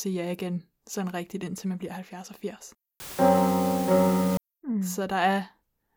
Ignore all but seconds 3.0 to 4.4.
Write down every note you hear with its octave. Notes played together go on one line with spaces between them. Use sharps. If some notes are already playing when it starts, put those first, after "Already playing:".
F#2 F#3 C4
F#2 F#3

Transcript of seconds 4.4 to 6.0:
Mm. Så der er